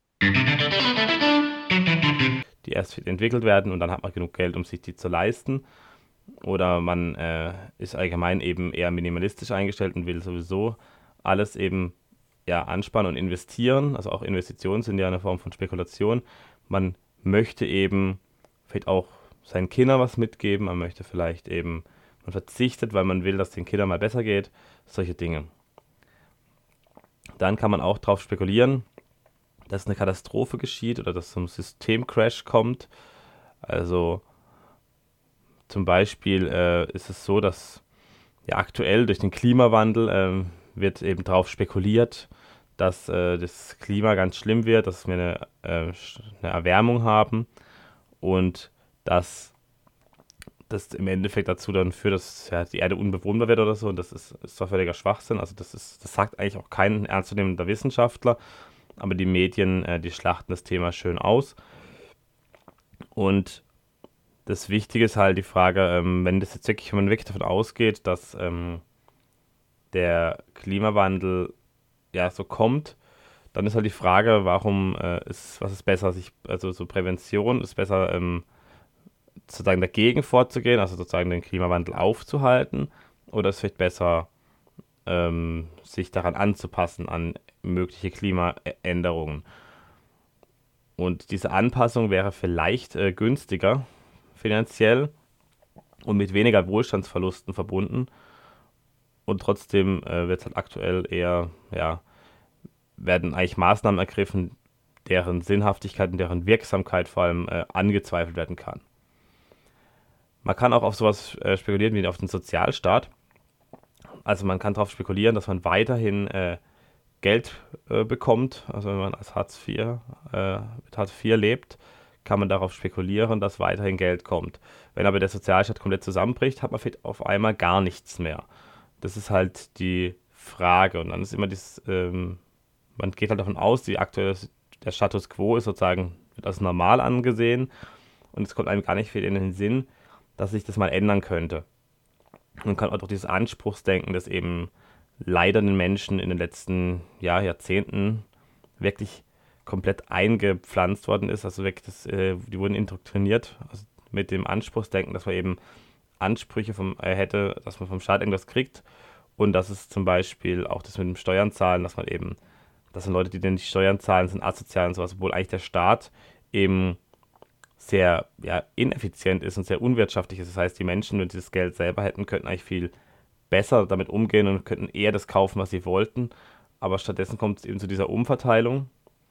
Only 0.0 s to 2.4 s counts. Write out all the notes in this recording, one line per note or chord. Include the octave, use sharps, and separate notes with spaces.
G2
C3
D3
D3
G3
C4
B3
A3
E4
D4
F#3
E3
D3
C3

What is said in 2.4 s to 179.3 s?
die erst entwickelt werden und dann hat man genug Geld, um sich die zu leisten. Oder man äh, ist allgemein eben eher minimalistisch eingestellt und will sowieso alles eben ja, ansparen und investieren. Also auch Investitionen sind ja eine Form von Spekulation. Man möchte eben vielleicht auch seinen Kindern was mitgeben. Man möchte vielleicht eben, man verzichtet, weil man will, dass den Kindern mal besser geht. Solche Dinge. Dann kann man auch darauf spekulieren, dass eine Katastrophe geschieht oder dass zum Systemcrash kommt. Also zum Beispiel äh, ist es so, dass ja aktuell durch den Klimawandel äh, wird eben darauf spekuliert, dass äh, das Klima ganz schlimm wird, dass wir eine, äh, eine Erwärmung haben und dass das im Endeffekt dazu dann führt, dass ja, die Erde unbewohnbar wird oder so. Und das ist, ist zwar völliger Schwachsinn, also das, ist, das sagt eigentlich auch kein ernstzunehmender Wissenschaftler, aber die Medien, äh, die schlachten das Thema schön aus. Und das Wichtige ist halt die Frage, ähm, wenn das jetzt wirklich, wenn man wirklich davon ausgeht, dass ähm, der Klimawandel ja so kommt, dann ist halt die Frage, warum äh, ist, was ist besser, sich, also so Prävention ist besser, ähm, sozusagen dagegen vorzugehen, also sozusagen den Klimawandel aufzuhalten, oder ist vielleicht besser, ähm, sich daran anzupassen, an mögliche Klimaänderungen. Und diese Anpassung wäre vielleicht äh, günstiger finanziell und mit weniger Wohlstandsverlusten verbunden. Und trotzdem äh, wird es halt aktuell eher ja, werden eigentlich Maßnahmen ergriffen, deren Sinnhaftigkeit und deren Wirksamkeit vor allem äh, angezweifelt werden kann. Man kann auch auf sowas äh, spekulieren wie auf den Sozialstaat. Also man kann darauf spekulieren, dass man weiterhin äh, Geld äh, bekommt. Also wenn man als Hartz IV, äh, mit Hartz IV lebt, kann man darauf spekulieren, dass weiterhin Geld kommt. Wenn aber der Sozialstaat komplett zusammenbricht, hat man vielleicht auf einmal gar nichts mehr. Das ist halt die Frage. Und dann ist immer dieses, ähm, man geht halt davon aus, die aktuelle, der Status quo ist sozusagen, als normal angesehen. Und es kommt einem gar nicht viel in den Sinn, dass sich das mal ändern könnte. Man kann auch durch dieses Anspruchsdenken, das eben leider den Menschen in den letzten ja, Jahrzehnten wirklich komplett eingepflanzt worden ist. Also wirklich, das, äh, die wurden indoktriniert also mit dem Anspruchsdenken, dass man eben Ansprüche vom, äh, hätte, dass man vom Staat irgendwas kriegt. Und das ist zum Beispiel auch das mit dem Steuern zahlen, dass man eben, das sind Leute, die denn nicht Steuern zahlen, sind asozial und sowas, obwohl eigentlich der Staat eben sehr ja, ineffizient ist und sehr unwirtschaftlich ist. Das heißt, die Menschen, wenn sie das Geld selber hätten, könnten eigentlich viel besser damit umgehen und könnten eher das kaufen, was sie wollten. Aber stattdessen kommt es eben zu dieser Umverteilung,